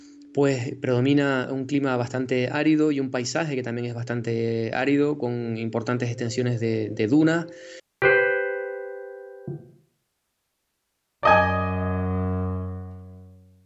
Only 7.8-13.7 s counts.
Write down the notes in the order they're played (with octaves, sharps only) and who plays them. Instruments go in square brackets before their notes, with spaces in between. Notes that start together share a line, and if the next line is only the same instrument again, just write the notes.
[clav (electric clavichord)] G4 B4 C5
[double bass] F#2 [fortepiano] D5 D#5 G#5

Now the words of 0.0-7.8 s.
pues predomina un clima bastante árido y un paisaje que también es bastante árido, con importantes extensiones de, de dunas.